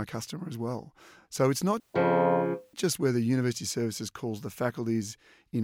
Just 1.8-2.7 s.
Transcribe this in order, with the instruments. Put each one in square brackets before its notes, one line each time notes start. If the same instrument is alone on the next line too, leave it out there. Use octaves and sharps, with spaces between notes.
[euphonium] F2 [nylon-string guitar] C#3 F3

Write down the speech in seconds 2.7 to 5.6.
just whether University Services calls the faculties in